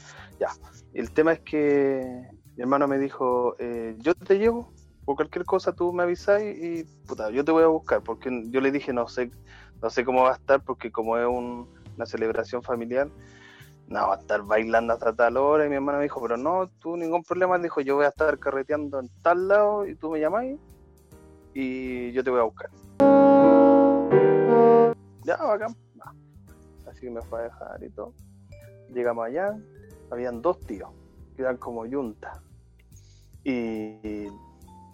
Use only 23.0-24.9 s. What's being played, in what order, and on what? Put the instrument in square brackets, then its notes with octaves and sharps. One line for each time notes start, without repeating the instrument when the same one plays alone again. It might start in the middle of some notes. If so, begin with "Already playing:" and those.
Already playing: [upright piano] E2 D#3 G#3 [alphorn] C#4
[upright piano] D#2 D#3 A#3 E4
D#3 G3 B3 G4 B4
[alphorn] A#3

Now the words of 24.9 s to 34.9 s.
Ya, bacán. va. Así que me fue a dejar y todo. Llegamos allá, habían dos tíos, que eran como yunta. Y